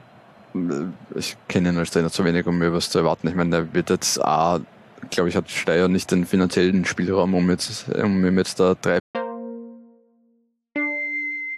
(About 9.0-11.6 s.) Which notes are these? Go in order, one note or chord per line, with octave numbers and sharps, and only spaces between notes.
A#3 A#4 C5
D4 C7